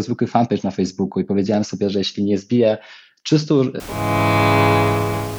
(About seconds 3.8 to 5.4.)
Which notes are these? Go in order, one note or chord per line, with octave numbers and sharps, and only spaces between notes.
G#2 C#3 E3 G#3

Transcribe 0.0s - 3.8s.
zwykły fanpage na Facebooku i powiedziałem sobie, że jeśli nie zbiję 300,